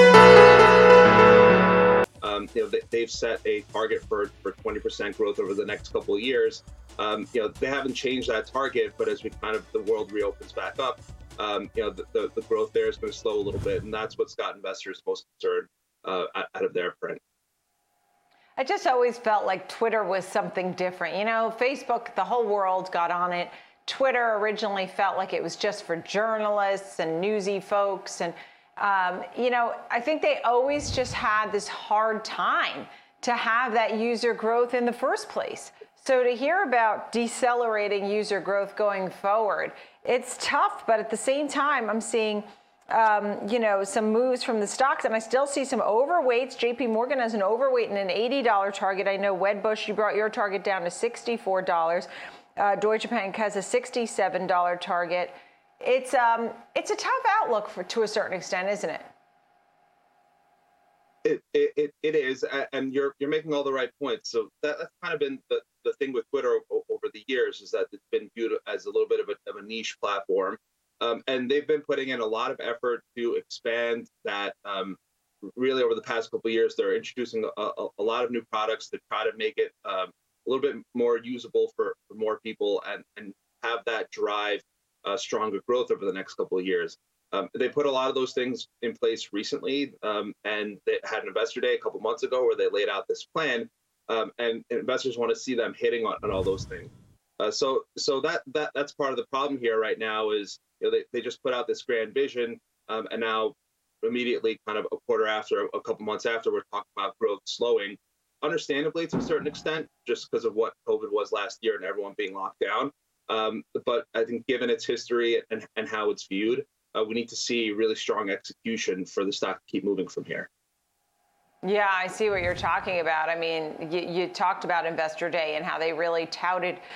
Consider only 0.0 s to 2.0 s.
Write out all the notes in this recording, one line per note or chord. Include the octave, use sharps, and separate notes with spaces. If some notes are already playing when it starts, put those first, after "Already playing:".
Already playing: F#3 B4
B1 A4
G#4
B1 A4
B4
A2
A4
F#3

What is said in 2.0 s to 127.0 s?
Um, you know they, have set a target for for 20% growth over the next couple of years. Um, you know, they haven't changed that target, but as we kind of the world reopens back up, um, you know, the, the, the, growth there is going to slow a little bit, and that's what's got investors most concerned uh, out of their print. I just always felt like Twitter was something different. You know, Facebook, the whole world got on it. Twitter originally felt like it was just for journalists and newsy folks. And, um, you know, I think they always just had this hard time to have that user growth in the first place. So to hear about decelerating user growth going forward, it's tough, but at the same time, I'm seeing um, you know, some moves from the stocks, and I still see some overweights. JP Morgan has an overweight and an $80 target. I know Wedbush, you brought your target down to $64. Uh, Deutsche Bank has a $67 target. It's um, it's a tough outlook for to a certain extent, isn't it? It, it, it is, and you're you're making all the right points. So that, that's kind of been the, the thing with Twitter over the years is that it's been viewed as a little bit of a, of a niche platform. Um, and they've been putting in a lot of effort to expand that. Um, really, over the past couple years, they're introducing a, a, a, lot of new products to try to make it um, a little bit more usable for, for more people and, and have that drive uh, stronger growth over the next couple of years. Um, they put a lot of those things in place recently, um, and they had an investor day a couple months ago where they laid out this plan um, and investors want to see them hitting on, on all those things. Uh, so so that that that's part of the problem here right now is you know, they, they just put out this grand vision um, and now immediately kind of a quarter after a couple months after we're talking about growth slowing understandably to a certain extent just because of what covid was last year and everyone being locked down um, but i think given its history and, and how it's viewed uh, we need to see really strong execution for the stock to keep moving from here yeah, I see what you're talking about. I mean, you, you, talked about Investor Day and how they really touted